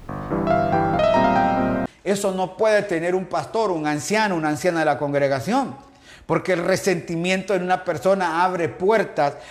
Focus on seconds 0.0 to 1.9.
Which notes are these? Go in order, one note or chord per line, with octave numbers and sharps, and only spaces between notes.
G1
G2 E3 G3
E5
G1 F5
G2 E3 G3 G5
B1 F5
D#5
E5
A#2 G3 C4 A#5
F5
B1 G5
A#2 G3 C4